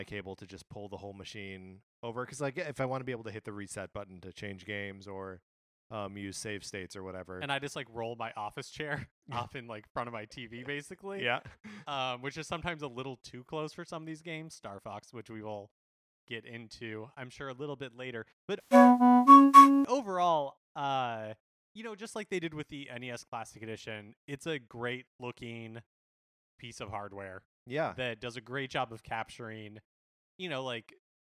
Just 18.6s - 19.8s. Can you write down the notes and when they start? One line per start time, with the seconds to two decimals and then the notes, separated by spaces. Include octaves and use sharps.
18.72 B3 C#5
19.00 B3
19.27 C#4 C#6
19.54 C#4 C#6